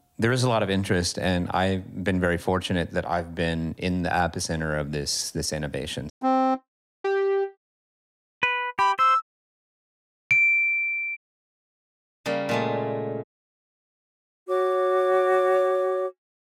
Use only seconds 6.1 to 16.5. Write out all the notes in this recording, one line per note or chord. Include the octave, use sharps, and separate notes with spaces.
C4
G4
B4
G4 B5
C5 E6
D7
C#3 G3 A#3
A#2 G#3 A3
F#4 C#5 D6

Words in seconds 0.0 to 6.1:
there is a lot of interest, and I've been very fortunate that I've been in the epicenter of this this innovation.